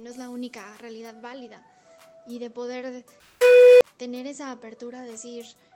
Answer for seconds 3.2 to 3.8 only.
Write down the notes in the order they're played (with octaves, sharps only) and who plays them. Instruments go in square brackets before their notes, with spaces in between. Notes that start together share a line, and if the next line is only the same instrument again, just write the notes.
[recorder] B4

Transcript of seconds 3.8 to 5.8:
tener esa apertura decir,